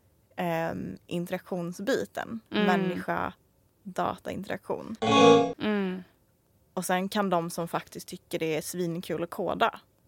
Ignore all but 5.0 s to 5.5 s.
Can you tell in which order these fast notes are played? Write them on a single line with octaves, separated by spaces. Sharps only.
A2 C#3 C#4 E3 A#3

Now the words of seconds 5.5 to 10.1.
Mm. Och sen kan de som faktiskt tycker det är svinkul att koda